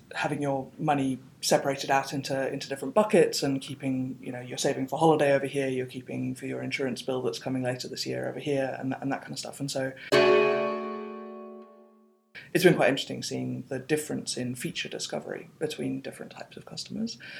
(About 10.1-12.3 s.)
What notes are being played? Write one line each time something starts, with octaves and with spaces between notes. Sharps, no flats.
A3 F#4 G#4 D5